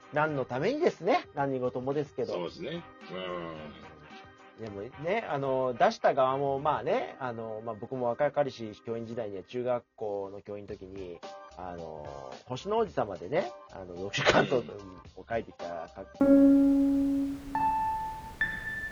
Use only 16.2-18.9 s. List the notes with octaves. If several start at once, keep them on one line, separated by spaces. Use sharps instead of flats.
C#4
A5
A6